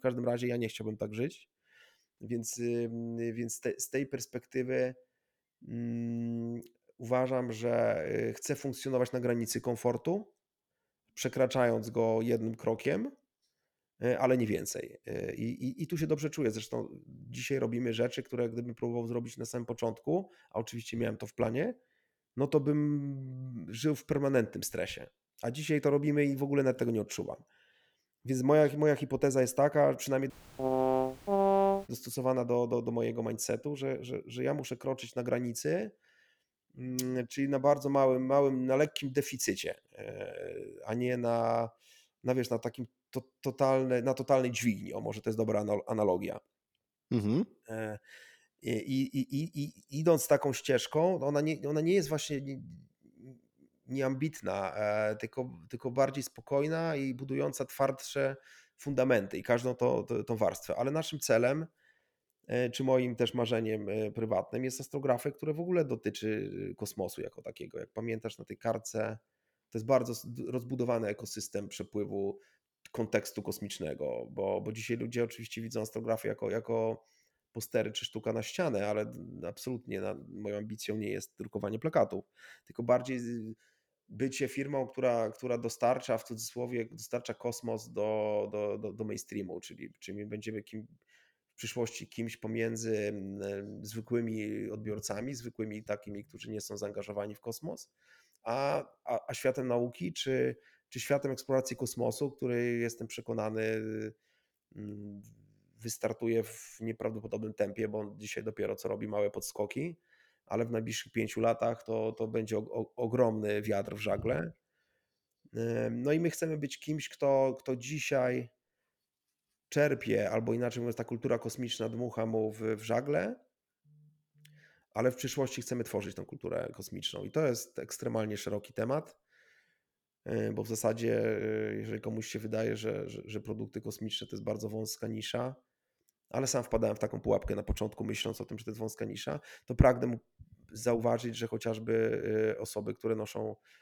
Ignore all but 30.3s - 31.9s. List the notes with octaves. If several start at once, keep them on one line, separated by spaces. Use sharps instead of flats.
C3
G3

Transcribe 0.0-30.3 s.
każdym razie ja nie chciałbym tak żyć. Więc, więc te, z tej perspektywy um, uważam, że y, chcę funkcjonować na granicy komfortu, przekraczając go jednym krokiem E, ale nie więcej. E, I, i, I, tu się dobrze czuję. Zresztą dzisiaj robimy rzeczy, które gdybym próbował zrobić na samym początku, a oczywiście miałem to w planie, no to bym żył w permanentnym stresie. A dzisiaj to robimy i w ogóle nawet tego nie odczuwam. Więc moja, moja hipoteza jest taka, przynajmniej